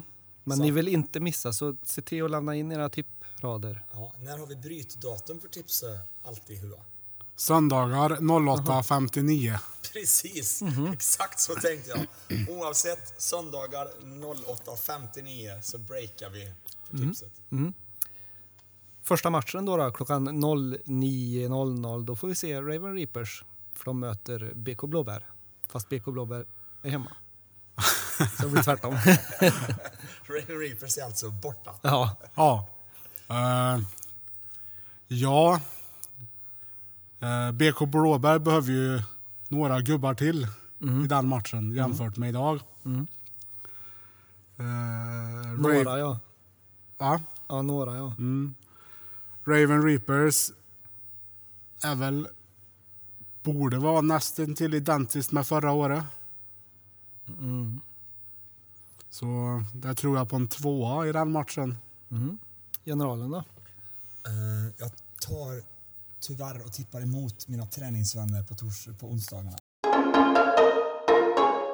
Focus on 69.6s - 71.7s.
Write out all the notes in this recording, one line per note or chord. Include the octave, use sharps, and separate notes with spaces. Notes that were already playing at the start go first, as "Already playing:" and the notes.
G#4
C#4 F4
C#4 F4
C#5 F5
A#4 D#5
F4 A#4
G#4 C#5